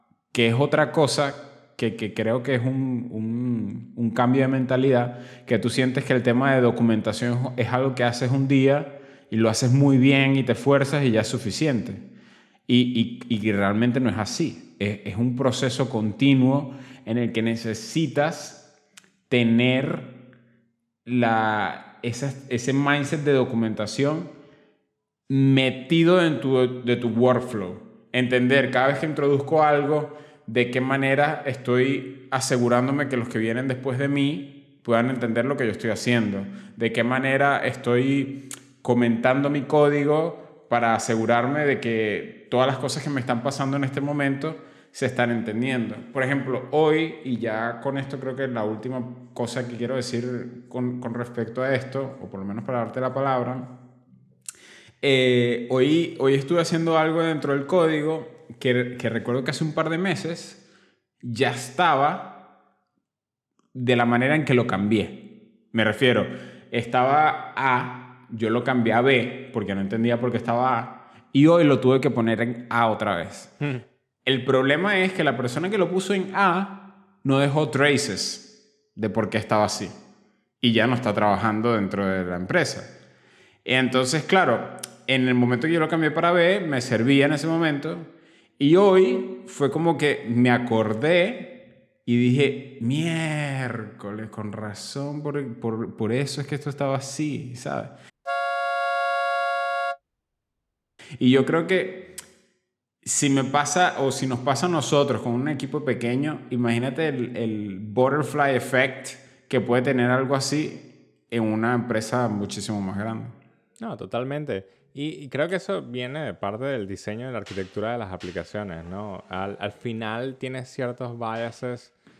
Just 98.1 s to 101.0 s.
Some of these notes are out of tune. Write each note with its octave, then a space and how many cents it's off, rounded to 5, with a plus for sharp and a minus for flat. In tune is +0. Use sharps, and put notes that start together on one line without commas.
C#5 +0 F5 +0